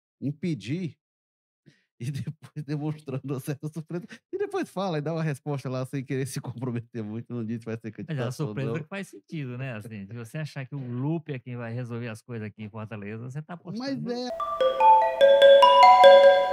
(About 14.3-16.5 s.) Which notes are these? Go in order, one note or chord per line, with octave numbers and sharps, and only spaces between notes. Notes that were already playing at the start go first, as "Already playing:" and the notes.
Already playing: E5
D6
C5
A5
E5
C#5
C#5
B5
F#5
C#5
C#5